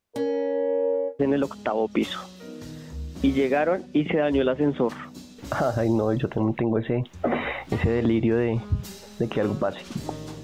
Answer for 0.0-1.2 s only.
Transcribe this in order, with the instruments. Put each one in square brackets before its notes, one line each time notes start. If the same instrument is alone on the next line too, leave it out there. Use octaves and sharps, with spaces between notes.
[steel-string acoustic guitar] C#4 [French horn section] A#4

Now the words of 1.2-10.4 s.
en el octavo piso y llegaron y se dañó el ascensor. Ay, no, yo también tengo ese, ese delirio de, que algo pase.